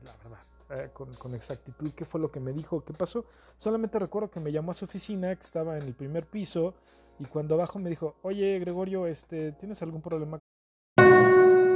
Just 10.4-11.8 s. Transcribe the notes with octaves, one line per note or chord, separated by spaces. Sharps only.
F#4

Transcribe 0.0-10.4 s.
la verdad. Eh, con, con, exactitud qué fue lo que me dijo, qué pasó. Solamente recuerdo que me llamó a su oficina, que estaba en el primer piso, y cuando abajo me dijo, oye Gregorio, este, ¿tienes algún problema